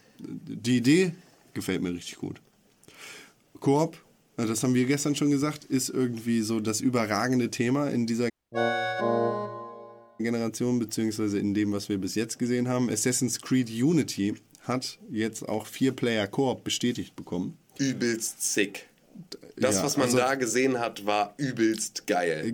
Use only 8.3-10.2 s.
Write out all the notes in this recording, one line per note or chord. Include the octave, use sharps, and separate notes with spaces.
A#2 C#5 F#5
A#2 G#3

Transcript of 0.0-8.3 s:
die Idee gefällt mir richtig gut. Koop äh, das haben wir gestern schon gesagt, ist irgendwie so das überragende Thema in dieser